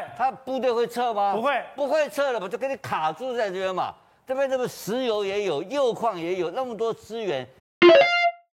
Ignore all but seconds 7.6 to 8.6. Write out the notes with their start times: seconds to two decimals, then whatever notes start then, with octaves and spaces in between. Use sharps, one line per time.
7.83 F4
7.89 E5
7.95 C#5
8.01 F5